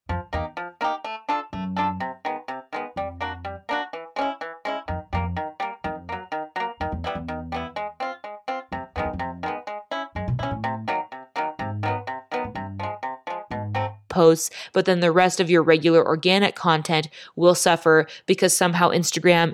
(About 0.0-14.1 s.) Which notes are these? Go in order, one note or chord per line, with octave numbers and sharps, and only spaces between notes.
F2 F3
E2 A#3 D#4 G4
F3
A#3 D#4 G4
A3
D4 F4 A4
F#2 A3
D4 F4 A4
C3
D#3 G#3 B3
C3
D#3 G#3 B3
F2 G3
A#3 D4 F#4
G3
A#3 D4 F#4
E3
G#3 C#4 E4
E3
G#3 C#4 E4
F2 D#3
F2 G3 A#3
D#3
G3 A#3
F2 D#3
F#3 A#3
D#3
F#3 A#3
F2 D#3
E2
G3 B3 E4
E2
D#3
G3 B3 E4
G#3
C4 F4
G#3
C4 F4
F2 C3
F2 D#3 G#3 B3
E2
F2
C3
D#3 G#3 B3
G#3
C#4 E4
F#2 G#3
B2
A#2 C#4 E4
A2
C3
D#3 F#3 A#3
C3
D#3 F#3 A#3
G#2 C3
D#3 F#3 B3
C3
D#3 F#3 B3
G#2
G2 C3
F3 G#3
C3
F3 G#3
G#2 B2
F#3 A3 C4